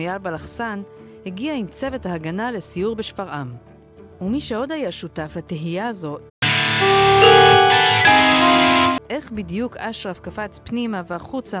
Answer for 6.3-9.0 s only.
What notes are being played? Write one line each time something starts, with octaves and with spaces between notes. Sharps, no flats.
A2 D3
G4
A4 A#4 F#5 G#5
B4 A5
C4 D#4 E4 G#4 G#5 G#6
F4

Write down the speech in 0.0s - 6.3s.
אייל בלחסן, הגיע עם צוות ההגנה לסיור בשפרעם. ומי שעוד היה שותף לתהייה הזו,